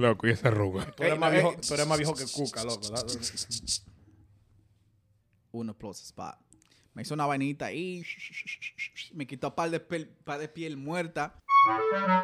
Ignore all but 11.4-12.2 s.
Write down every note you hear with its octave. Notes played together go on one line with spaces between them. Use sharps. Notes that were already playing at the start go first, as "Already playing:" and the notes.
C#6
A2
A4
G3
F#3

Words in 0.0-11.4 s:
loco, y esa arruga. Tú eres, más viejo, tú eres más viejo que Cuca, loco. Uno plus spot. Me hizo una vainita ahí. Me quitó un par de, pel- par de piel muerta.